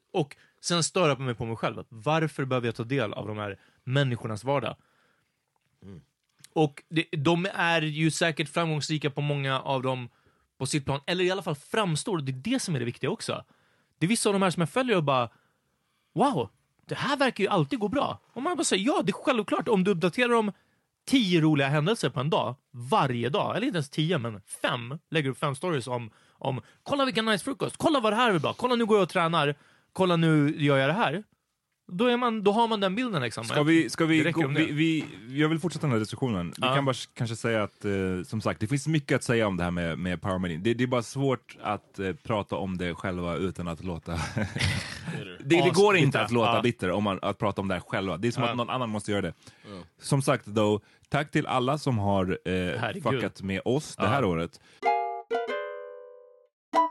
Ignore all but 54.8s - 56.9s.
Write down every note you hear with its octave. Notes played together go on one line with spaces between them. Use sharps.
G4 A#4 F5 G#5
A#4 B4 F5
G#4 B4 C5 D5
D#4 E5 F5 B5